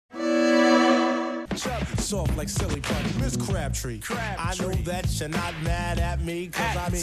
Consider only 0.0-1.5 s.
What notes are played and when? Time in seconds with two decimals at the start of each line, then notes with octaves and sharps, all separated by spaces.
0.14 B3 E4 C#5 D5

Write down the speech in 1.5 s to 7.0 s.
Chubby. Soft like silly putty. Miss Crabtree. Crabtree. I know that you're not mad at me, cause At I me.